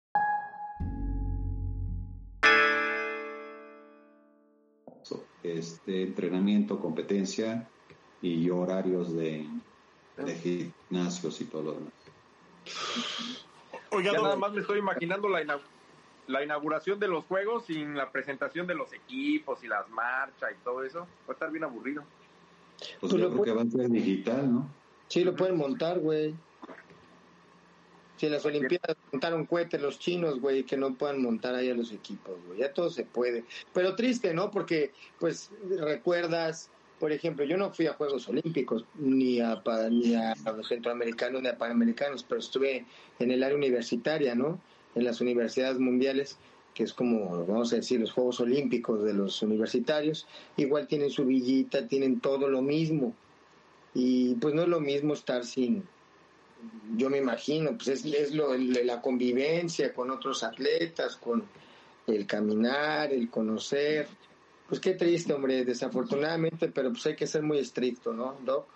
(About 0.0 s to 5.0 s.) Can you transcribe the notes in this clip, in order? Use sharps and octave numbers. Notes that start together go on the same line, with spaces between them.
G#5
F#1 F2
A3 D4 E4 A4 G#5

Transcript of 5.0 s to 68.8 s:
este entrenamiento, competencia y horarios de, de gimnasios y todo lo demás. Oiga, ya nada más me estoy imaginando la, la inauguración de los juegos sin la presentación de los equipos y las marchas y todo eso. Va a estar bien aburrido. Pues yo creo que va a ser digital, ¿no? Sí, lo pueden montar, güey. Si las Olimpiadas montaron cohetes los chinos, güey, que no puedan montar ahí a los equipos, güey. Ya todo se puede. Pero triste, ¿no? Porque, pues, recuerdas por ejemplo, yo no fui a Juegos Olímpicos, ni a, ni a centroamericanos, ni a panamericanos, pero estuve en el área universitaria, ¿no? En las universidades mundiales, que es como, vamos a decir, los Juegos Olímpicos de los universitarios. Igual tienen su villita, tienen todo lo mismo. Y pues no es lo mismo estar sin, yo me imagino, pues es, es lo, la convivencia con otros atletas, con el caminar, el conocer, pues qué triste, hombre, desafortunadamente, pero pues hay que ser muy estricto, ¿no, Doc?